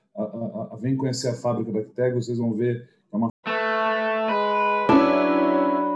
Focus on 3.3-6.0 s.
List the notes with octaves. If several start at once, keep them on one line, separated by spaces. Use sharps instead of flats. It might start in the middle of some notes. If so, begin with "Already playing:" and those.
A3 B4
G#3 B4
F#3 C#4 D4 E4